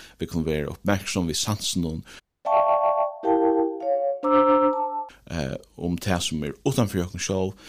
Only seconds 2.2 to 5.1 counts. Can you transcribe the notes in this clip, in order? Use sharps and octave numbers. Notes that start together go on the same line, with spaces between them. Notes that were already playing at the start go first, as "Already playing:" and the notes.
D5 E5 F5 G5 A5 C#6
E4 G4 A#4 F5 G5 A5
C#5 F5
D4 C5 A#5 D6 E6
A5